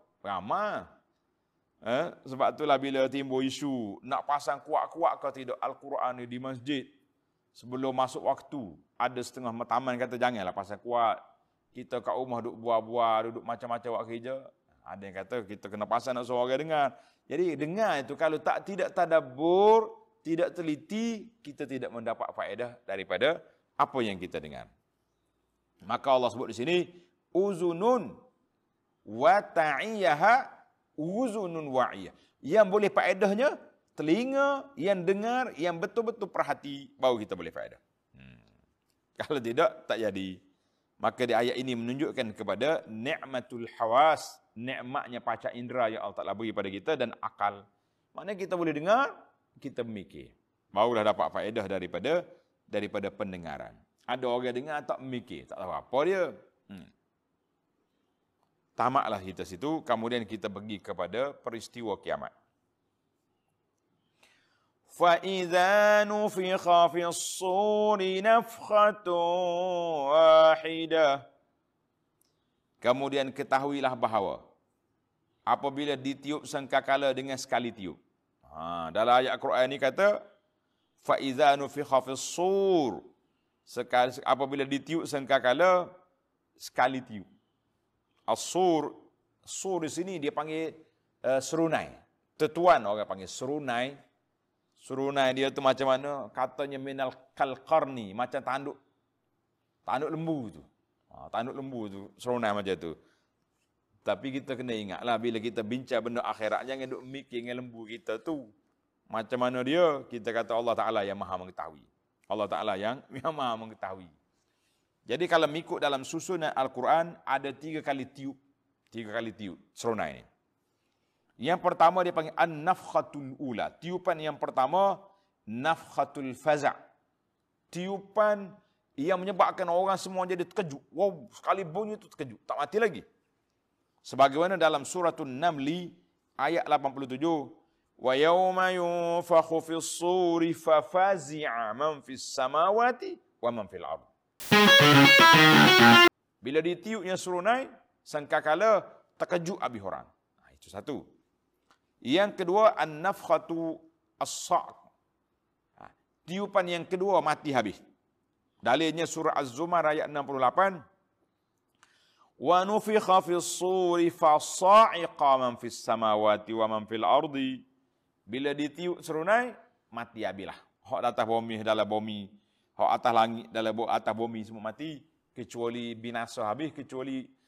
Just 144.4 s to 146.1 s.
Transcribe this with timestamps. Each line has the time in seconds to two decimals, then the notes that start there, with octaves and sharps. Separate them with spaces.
144.52 G#3
144.68 C#5
144.81 D3
144.94 C#3
145.05 C#5
145.20 E4
145.33 D#3
145.53 D2
145.67 F#4
145.79 A#2
145.92 F4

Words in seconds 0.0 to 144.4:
Ramai. Eh? Sebab itulah bila timbul isu, nak pasang kuat-kuat ke tidak Al-Quran ni di masjid, sebelum masuk waktu, ada setengah taman kata janganlah pasang kuat kita kat rumah duduk buah-buah, duduk macam-macam buat kerja. Ada yang kata kita kena pasal nak orang dengar. Jadi dengar itu kalau tak tidak tadabur, tidak teliti, kita tidak mendapat faedah daripada apa yang kita dengar. Maka Allah sebut di sini, uzunun wa ta'iyaha uzunun wa'iyah. Yang boleh faedahnya, telinga yang dengar, yang betul-betul perhati, baru kita boleh faedah. Hmm. Kalau tidak, tak jadi. Maka di ayat ini menunjukkan kepada ni'matul hawas, nikmatnya paca indera yang Allah Taala beri pada kita dan akal. Maknanya kita boleh dengar, kita memikir. Barulah dapat faedah daripada daripada pendengaran. Ada orang dengar tak memikir, tak tahu apa dia. Hmm. Tamaklah kita situ, kemudian kita pergi kepada peristiwa kiamat. فإذا نفخ في الصور نفخة واحدة Kemudian ketahuilah bahawa apabila ditiup sangkakala dengan sekali tiup. Ha, dalam ayat Quran ini kata فَإِذَا نُفِخَ فِي الصُّورِ Apabila ditiup sangkakala sekali tiup. As-sur, sur di sini dia panggil uh, serunai. Tetuan orang panggil serunai Surunai dia tu macam mana? Katanya minal kalqarni, macam tanduk. Tanduk lembu tu. Ha, tanduk lembu tu, surunai macam tu. Tapi kita kena ingatlah bila kita bincang benda akhirat, jangan duk mikir dengan lembu kita tu. Macam mana dia? Kita kata Allah Ta'ala yang maha mengetahui. Allah Ta'ala yang, yang maha mengetahui. Jadi kalau mengikut dalam susunan Al-Quran, ada tiga kali tiup. Tiga kali tiup, serunai ni. Yang pertama dia panggil an-nafkhatul ula. Tiupan yang pertama nafkhatul faza'. Tiupan yang menyebabkan orang semua jadi terkejut. Wow, sekali bunyi itu terkejut. Tak mati lagi. Sebagaimana dalam suratul Namli ayat 87. Wa yawma yunfakhu fis suri fafazi'a man fis samawati wa man fil ard.